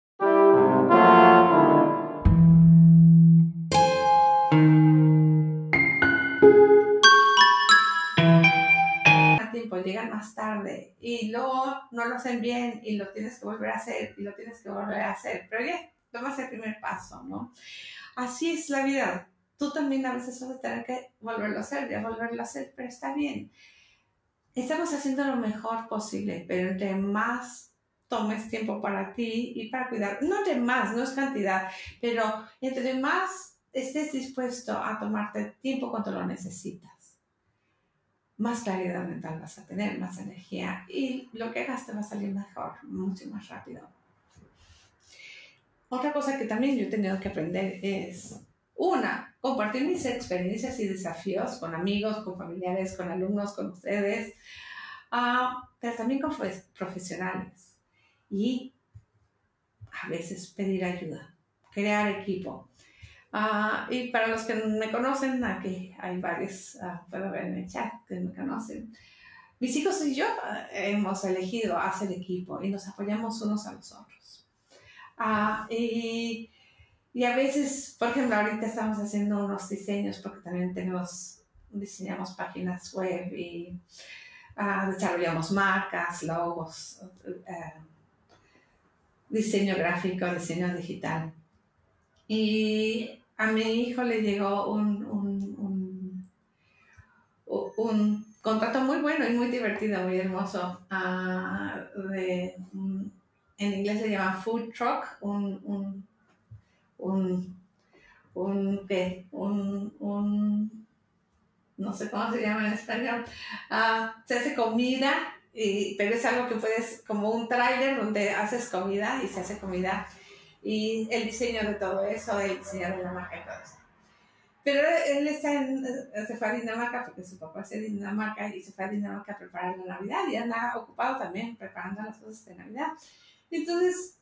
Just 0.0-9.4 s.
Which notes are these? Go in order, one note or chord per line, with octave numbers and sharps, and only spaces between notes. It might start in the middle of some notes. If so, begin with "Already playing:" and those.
G3 E4 G4
C2 G#2 C3
F#2 F3 F#3 A3 A#3 F4
B2 D3 D#3 G#3 D4 E4
E3
C5 G#5
D#3
C7
F#6
G#4
C#6 G6
B5 C#6 A6
E6 G#6
E3
G5
D#3 G#5